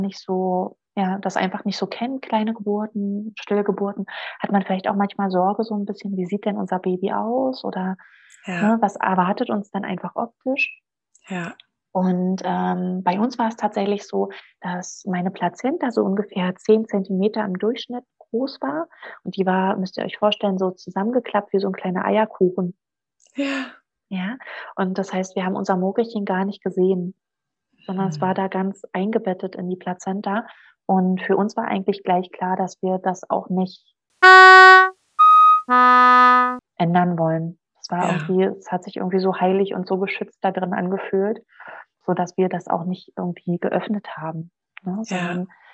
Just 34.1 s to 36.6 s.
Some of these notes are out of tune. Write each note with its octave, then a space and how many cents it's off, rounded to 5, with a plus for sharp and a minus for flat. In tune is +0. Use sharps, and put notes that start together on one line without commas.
F#4 +25
D#6 +10
B3 +20